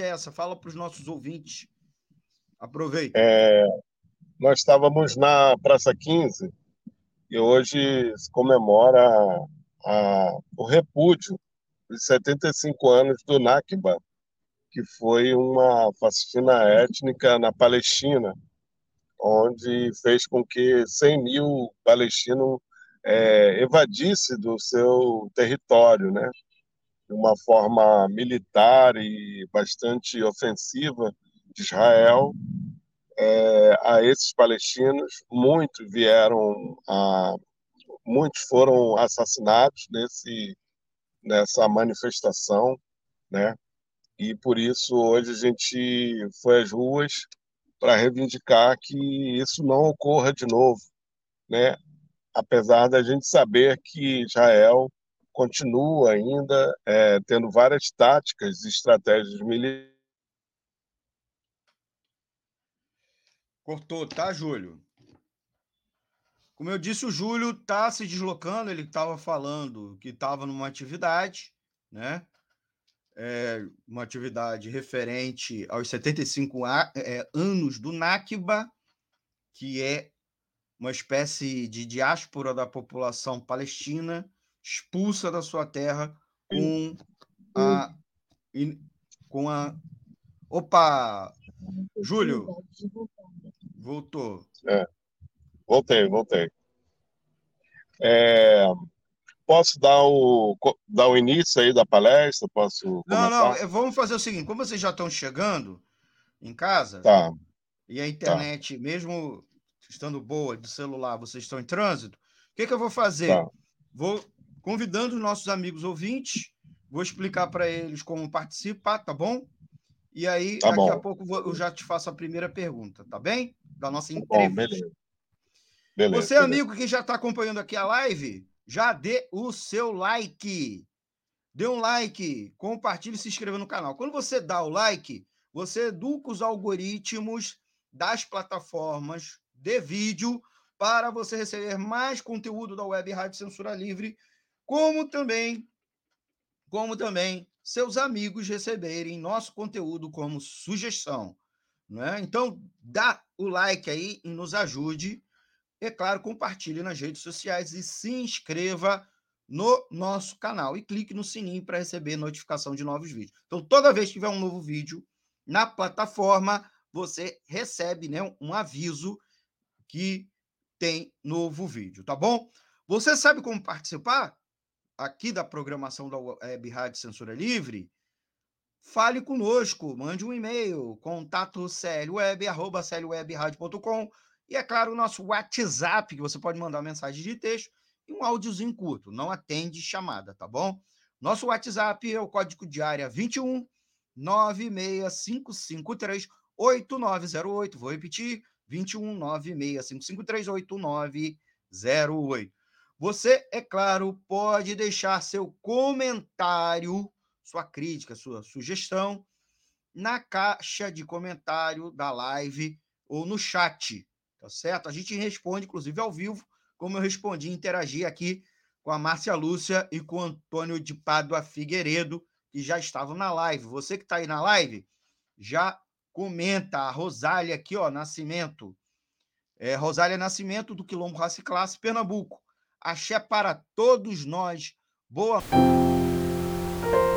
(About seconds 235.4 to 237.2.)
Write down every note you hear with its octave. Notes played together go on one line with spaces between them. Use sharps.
F2 C3 F3 G5
A#4
C5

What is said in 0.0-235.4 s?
é essa? Fala para os nossos ouvintes. Aproveita. É, nós estávamos na Praça 15 e hoje se comemora a, o repúdio dos 75 anos do Nakba, que foi uma fascina étnica na Palestina, onde fez com que 100 mil palestinos é, evadissem do seu território, né? De uma forma militar e bastante ofensiva de Israel é, a esses palestinos. Muitos vieram a, muitos foram assassinados nesse nessa manifestação, né? E por isso hoje a gente foi às ruas para reivindicar que isso não ocorra de novo, né? Apesar da gente saber que Israel continua ainda é, tendo várias táticas e estratégias militares Cortou, tá, Júlio? Como eu disse, o Júlio está se deslocando, ele estava falando que estava numa atividade, né? É, uma atividade referente aos 75 a, é, anos do Nakba, que é uma espécie de diáspora da população palestina expulsa da sua terra com a com a opa Júlio Voltou. É. Voltei, voltei. É, posso dar o, dar o início aí da palestra? Posso não, não, é, vamos fazer o seguinte: como vocês já estão chegando em casa, tá. e a internet, tá. mesmo estando boa de celular, vocês estão em trânsito, o que, que eu vou fazer? Tá. Vou convidando os nossos amigos ouvintes, vou explicar para eles como participar, tá bom? E aí, tá daqui bom. a pouco eu já te faço a primeira pergunta, tá bem? Da nossa entrevista. Tá bom, beleza. Beleza, Você, beleza. amigo que já está acompanhando aqui a live, já dê o seu like. Dê um like, compartilhe e se inscreva no canal. Quando você dá o like, você educa os algoritmos das plataformas de vídeo para você receber mais conteúdo da Web Rádio Censura Livre, como também, como também seus amigos receberem nosso conteúdo como sugestão. Né? Então, dá o like aí e nos ajude. É claro, compartilhe nas redes sociais e se inscreva no nosso canal e clique no sininho para receber notificação de novos vídeos. Então, toda vez que tiver um novo vídeo na plataforma, você recebe né, um aviso que tem novo vídeo, tá bom? Você sabe como participar? Aqui da programação da Web Rádio Censura Livre, fale conosco, mande um e-mail, contato clweb.com e, é claro, o nosso WhatsApp, que você pode mandar mensagem de texto e um áudiozinho curto, não atende chamada, tá bom? Nosso WhatsApp é o código de área 21 96553 8908. Vou repetir: 21 96553 8908. Você, é claro, pode deixar seu comentário, sua crítica, sua sugestão na caixa de comentário da live ou no chat, tá certo? A gente responde, inclusive, ao vivo, como eu respondi, interagi aqui com a Márcia Lúcia e com o Antônio de Pádua Figueiredo, que já estavam na live. Você que está aí na live, já comenta. A Rosália aqui, ó, Nascimento. É, Rosália Nascimento, do Quilombo Raça Classe, Pernambuco. Axé para todos nós. Boa